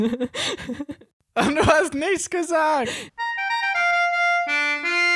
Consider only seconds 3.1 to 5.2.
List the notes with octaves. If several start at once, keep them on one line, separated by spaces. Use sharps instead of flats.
A#5
G5
A#5
G5
F5
F5
F5
D4
F4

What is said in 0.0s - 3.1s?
Und du hast nichts gesagt.